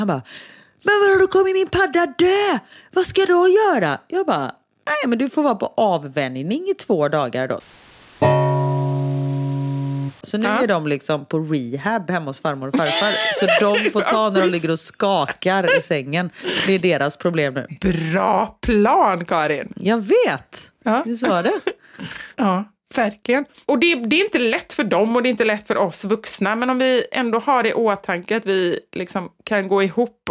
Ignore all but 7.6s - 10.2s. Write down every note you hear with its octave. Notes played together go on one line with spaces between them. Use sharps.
C#3 F#4 D#5 A5